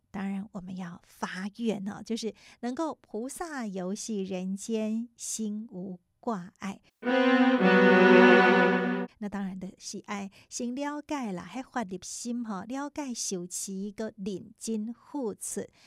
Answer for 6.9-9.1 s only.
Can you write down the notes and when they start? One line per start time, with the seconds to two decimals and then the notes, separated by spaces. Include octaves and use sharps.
7.05 B3 C4
7.60 F#3 G3 B3